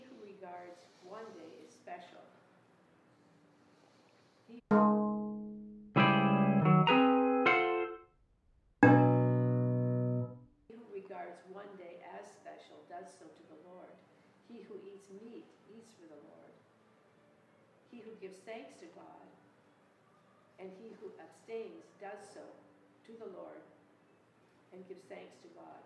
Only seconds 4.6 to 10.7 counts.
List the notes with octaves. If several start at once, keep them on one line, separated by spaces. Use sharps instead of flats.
G#3
C#2 G3 E4 G#4 C5 D5
D#3 F#3
C4 G#4 B4 A#5
F4 A4 C5 F#5
B2 F#3 D4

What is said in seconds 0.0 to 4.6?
who regards one day as special. He